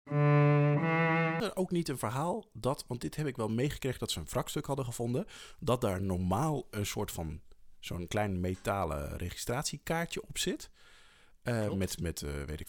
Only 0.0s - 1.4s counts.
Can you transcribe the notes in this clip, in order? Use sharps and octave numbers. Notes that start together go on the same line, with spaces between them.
D3
E3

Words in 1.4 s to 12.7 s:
er ook niet een verhaal dat, want dit heb ik wel meegekregen dat ze een wrakstuk hadden gevonden, dat daar normaal een soort van zo'n klein metalen registratiekaartje op zit. Eh, met, met eh, weet ik